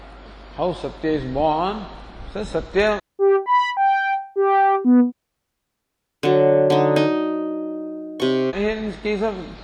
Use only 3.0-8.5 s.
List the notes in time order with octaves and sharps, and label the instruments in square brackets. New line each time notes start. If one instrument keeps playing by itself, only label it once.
[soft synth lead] G4
B5
G5
G4
B3
[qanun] D3 F#3
D3 D#4
D#4
C3 C#6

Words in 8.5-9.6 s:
इन केस ऑफ़